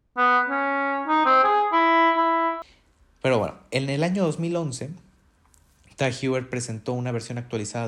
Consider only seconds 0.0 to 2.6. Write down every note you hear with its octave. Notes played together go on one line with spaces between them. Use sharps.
B3
C#4
D#4
C4
G#4
E4
E4